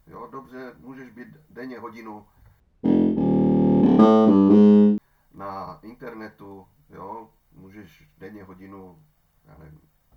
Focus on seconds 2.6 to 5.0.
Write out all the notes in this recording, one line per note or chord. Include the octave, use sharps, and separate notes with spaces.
F1
D#1
D1
A2
G2
G#2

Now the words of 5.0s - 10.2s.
na internetu, Jo, můžeš denně hodinu, já nevím,